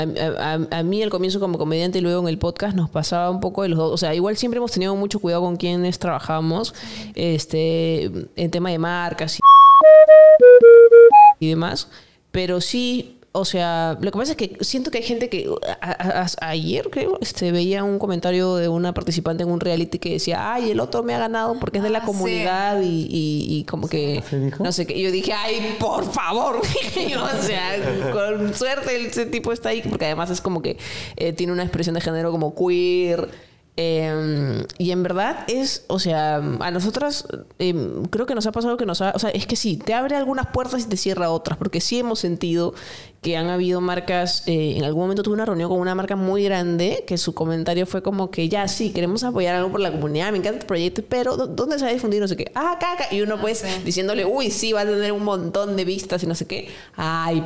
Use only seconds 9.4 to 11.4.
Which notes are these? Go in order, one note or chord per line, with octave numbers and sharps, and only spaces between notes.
C#6
D#5
D#5
B4
A#4
A#4
G#5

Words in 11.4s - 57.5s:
y demás, pero sí, o sea, lo que pasa es que siento que hay gente que a- a- a- ayer creo, este, veía un comentario de una participante en un reality que decía, ay, el otro me ha ganado porque es de la Ah, sí. comunidad y, y- y como que, no sé qué, yo dije, ay, por favor, o sea, con suerte ese tipo está ahí, porque además es como que eh, tiene una expresión de género como queer. eh, y en verdad es, o sea, a nosotras eh, creo que nos ha pasado que nos ha, o sea, es que sí, te abre algunas puertas y te cierra otras, porque sí hemos sentido que han habido marcas, eh, en algún momento tuve una reunión con una marca muy grande que su comentario fue como que ya sí, queremos apoyar algo por la comunidad, me encanta el proyecto, pero ¿dó- ¿dónde se va a difundir? No sé qué. Ah, acá, acá. Y uno pues sí. diciéndole, uy, sí, va a tener un montón de vistas y no sé qué. Ay,